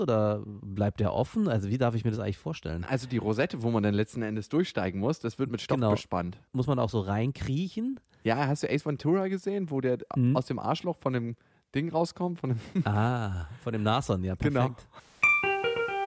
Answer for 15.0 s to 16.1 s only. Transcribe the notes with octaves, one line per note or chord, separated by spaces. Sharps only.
D6
G4
A#4
A#4
G4